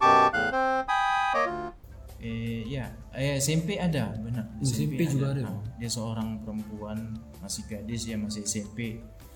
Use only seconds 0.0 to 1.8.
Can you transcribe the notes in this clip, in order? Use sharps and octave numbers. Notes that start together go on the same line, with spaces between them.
F#2 B2 G4 A5 C#6 D6
E2 A2 F5 F#6
C4 C5
G5 G#5 B5 D#6
A#3 C#5 D#5 D6
D2 F4